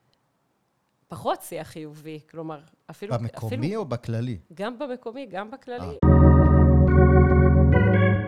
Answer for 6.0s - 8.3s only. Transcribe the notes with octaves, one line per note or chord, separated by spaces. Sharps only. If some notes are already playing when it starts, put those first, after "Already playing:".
D#2 C#3 F#3 D#4
D#2 C#3 F#3
D#2 C#3 F#3 F#4
D#2 C#3 F#3
G#2 F#3 B4
C#5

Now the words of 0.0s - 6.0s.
פחות שיח חיובי, כלומר, אפילו... במקומי אפילו, או בכללי? גם במקומי, גם בכללי, אה.